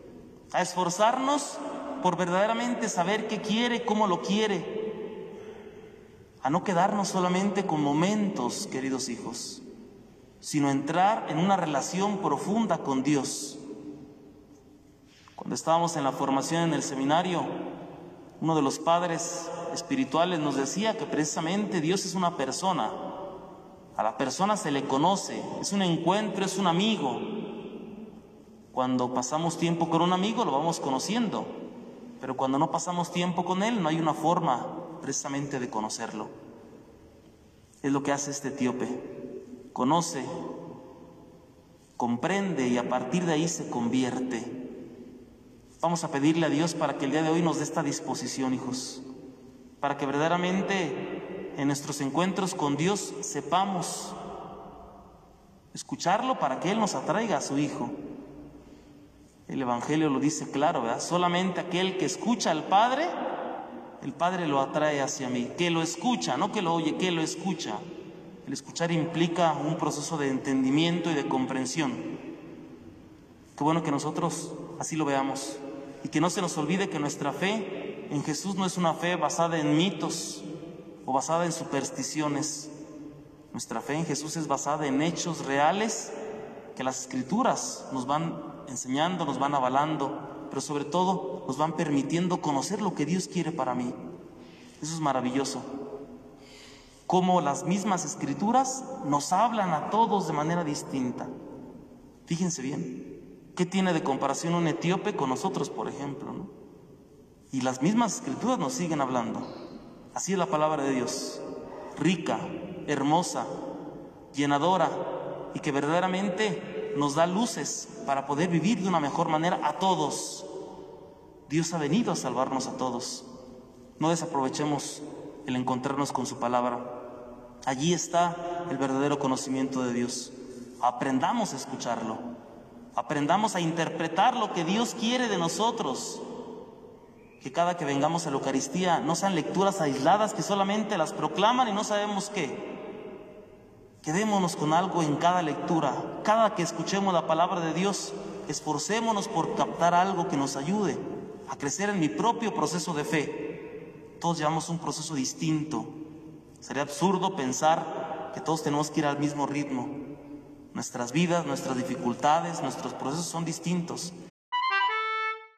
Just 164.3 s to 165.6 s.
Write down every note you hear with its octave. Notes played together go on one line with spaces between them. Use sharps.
B5
C6
G4
B5
A4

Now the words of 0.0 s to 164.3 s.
a esforzarnos por verdaderamente saber qué quiere, cómo lo quiere, a no quedarnos solamente con momentos, queridos hijos, sino entrar en una relación profunda con Dios. Cuando estábamos en la formación en el seminario, uno de los padres espirituales nos decía que precisamente Dios es una persona. A la persona se le conoce, es un encuentro, es un amigo. Cuando pasamos tiempo con un amigo lo vamos conociendo, pero cuando no pasamos tiempo con él no hay una forma precisamente de conocerlo. Es lo que hace este etíope. Conoce, comprende y a partir de ahí se convierte. Vamos a pedirle a Dios para que el día de hoy nos dé esta disposición, hijos, para que verdaderamente en nuestros encuentros con Dios sepamos escucharlo para que Él nos atraiga a su Hijo. El Evangelio lo dice claro, ¿verdad? Solamente aquel que escucha al Padre, el Padre lo atrae hacia mí. Que lo escucha, no que lo oye, que lo escucha. El escuchar implica un proceso de entendimiento y de comprensión. Qué bueno que nosotros así lo veamos y que no se nos olvide que nuestra fe en Jesús no es una fe basada en mitos o basada en supersticiones. Nuestra fe en Jesús es basada en hechos reales que las escrituras nos van enseñando, nos van avalando, pero sobre todo nos van permitiendo conocer lo que Dios quiere para mí. Eso es maravilloso. Como las mismas escrituras nos hablan a todos de manera distinta. Fíjense bien. ¿Qué tiene de comparación un etíope con nosotros, por ejemplo? Y las mismas escrituras nos siguen hablando. Así es la palabra de Dios, rica, hermosa, llenadora, y que verdaderamente nos da luces para poder vivir de una mejor manera a todos. Dios ha venido a salvarnos a todos. No desaprovechemos el encontrarnos con su palabra. Allí está el verdadero conocimiento de Dios. Aprendamos a escucharlo. Aprendamos a interpretar lo que Dios quiere de nosotros. Que cada que vengamos a la Eucaristía no sean lecturas aisladas que solamente las proclaman y no sabemos qué. Quedémonos con algo en cada lectura. Cada que escuchemos la palabra de Dios, esforcémonos por captar algo que nos ayude a crecer en mi propio proceso de fe. Todos llevamos un proceso distinto. Sería absurdo pensar que todos tenemos que ir al mismo ritmo. Nuestras vidas, nuestras dificultades, nuestros procesos son distintos.